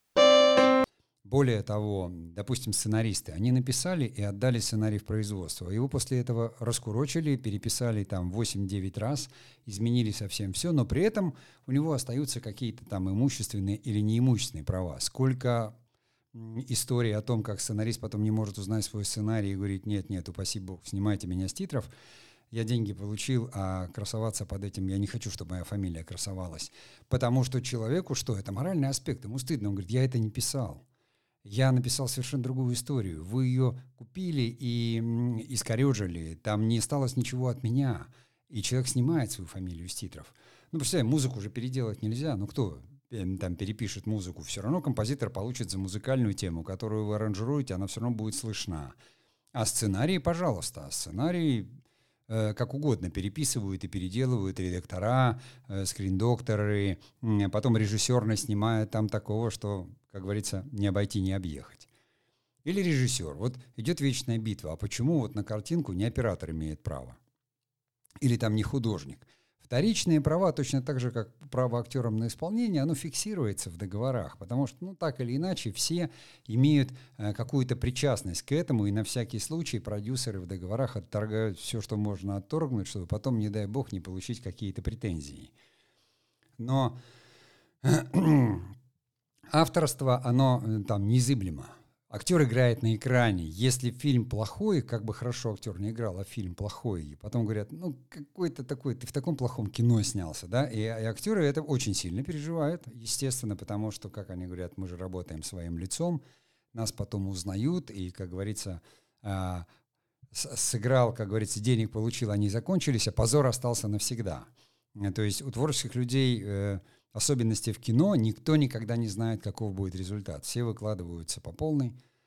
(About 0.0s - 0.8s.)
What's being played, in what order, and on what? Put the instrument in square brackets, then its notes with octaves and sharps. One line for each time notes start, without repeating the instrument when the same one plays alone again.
[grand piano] C4 [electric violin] D5
[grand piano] C4